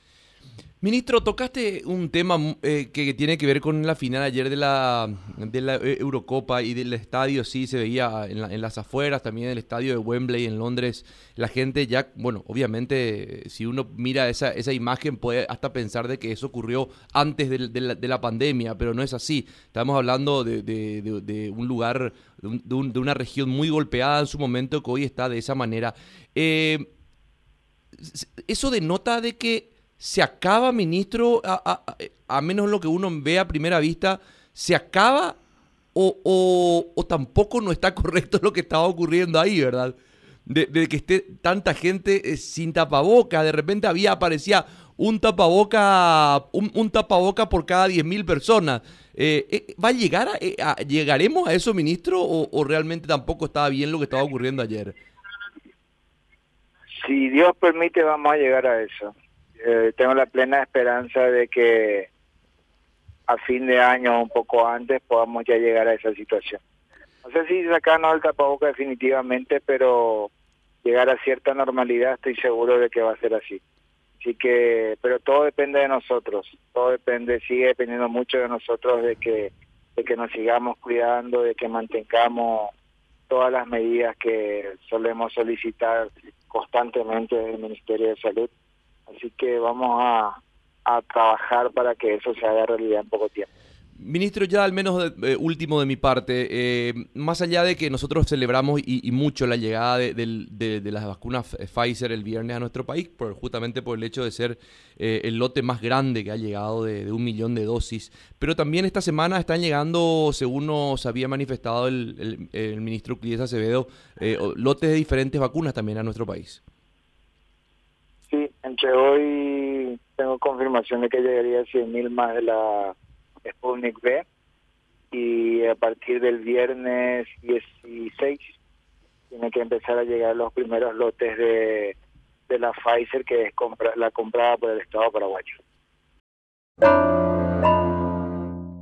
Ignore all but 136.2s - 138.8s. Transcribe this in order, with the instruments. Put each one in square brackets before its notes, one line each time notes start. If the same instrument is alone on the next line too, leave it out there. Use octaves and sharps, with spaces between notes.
[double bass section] F2 F3 [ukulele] D4 E4 [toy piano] C#5 A#5 B5
[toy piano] D#5 A#5 B5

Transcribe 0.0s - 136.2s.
Ministro, tocaste un tema eh, que tiene que ver con la final ayer de la, de la eh, Eurocopa y del estadio, sí, se veía en, las afueras, también el estadio de Wembley en Londres, la gente ya, bueno, obviamente, si uno mira esa, esa imagen puede hasta pensar de que eso ocurrió antes de, la, pandemia, pero no es así. Estamos hablando de, un lugar, de, una región muy golpeada en su momento que hoy está de esa manera. Eh, eso denota de que se acaba, ministro, a, menos lo que uno ve a primera vista, se acaba o, o, tampoco no está correcto lo que estaba ocurriendo ahí, ¿verdad? De, que esté tanta gente eh, sin tapaboca, de repente había, aparecía un tapaboca, un, tapaboca por cada 10.000 personas. Eh, eh, ¿Va a llegar a, llegaremos a eso, ministro, o, o realmente tampoco estaba bien lo que estaba ocurriendo ayer? Si Dios permite, vamos a llegar a eso. Eh, tengo la plena esperanza de que a fin de año o un poco antes podamos ya llegar a esa situación. No sé si sacarnos el tapaboca definitivamente, pero llegar a cierta normalidad estoy seguro de que va a ser así. Así que, pero todo depende de nosotros, todo depende, sigue dependiendo mucho de nosotros de que, de que nos sigamos cuidando, de que mantengamos todas las medidas que solemos solicitar constantemente desde el Ministerio de Salud Así que vamos a, trabajar para que eso se haga realidad en poco tiempo. Ministro, ya al menos eh, último de mi parte, eh, más allá de que nosotros celebramos y, mucho la llegada de, las vacunas Pfizer el viernes a nuestro país, por, justamente por el hecho de ser eh, el lote más grande que ha llegado de, un millón de dosis, pero también esta semana están llegando, según nos había manifestado el, el ministro Clíes Acevedo, lotes de diferentes vacunas también a nuestro país. Hoy tengo confirmación de que llegaría a 100.000 más de la Sputnik B y a partir del viernes 16 tiene que empezar a llegar los primeros lotes de, de la Pfizer que es la comprada por el Estado paraguayo.